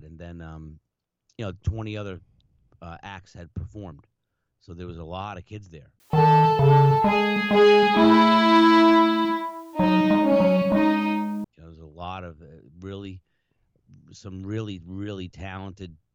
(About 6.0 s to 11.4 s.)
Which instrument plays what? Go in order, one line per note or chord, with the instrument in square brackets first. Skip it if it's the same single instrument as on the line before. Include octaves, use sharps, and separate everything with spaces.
[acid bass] D#3 [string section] A4
[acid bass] C#3 [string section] A4
[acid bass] G#3 [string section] G#4
[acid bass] G#3 [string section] G#4
[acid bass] A3 [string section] E4
[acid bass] F#3 [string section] D#4
[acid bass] G#3
[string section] C#4
[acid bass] F#3
[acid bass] G#3 [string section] D#4